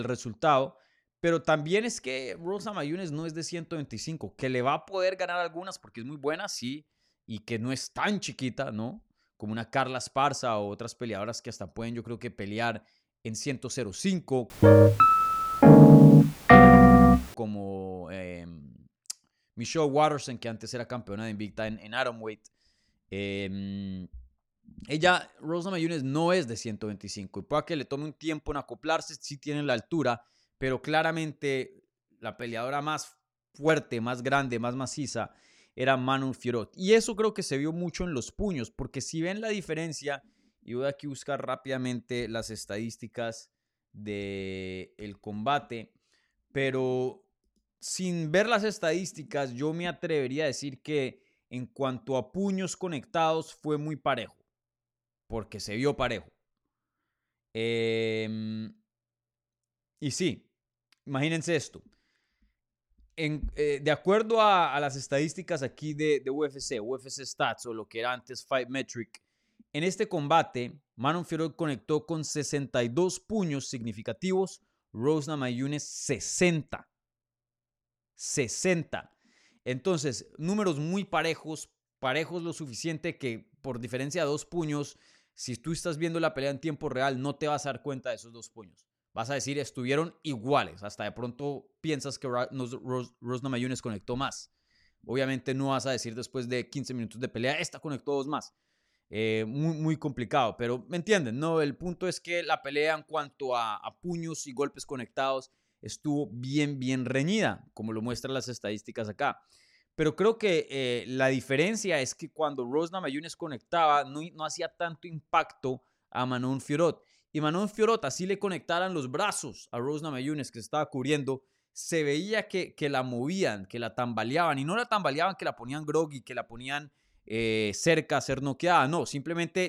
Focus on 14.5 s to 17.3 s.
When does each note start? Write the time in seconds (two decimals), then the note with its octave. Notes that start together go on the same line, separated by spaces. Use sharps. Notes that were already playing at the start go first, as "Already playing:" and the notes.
14.63 G#2 A#4 C#5 D5
15.00 E6
15.63 D3 D#3 G#3 A#3 C#4
16.49 C2 F#3 B3 F5 D6 A#6